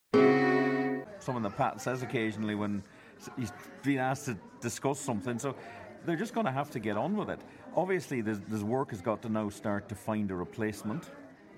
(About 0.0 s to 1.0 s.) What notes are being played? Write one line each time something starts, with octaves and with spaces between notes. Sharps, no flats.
C#3 C4 E4 F#4 G#4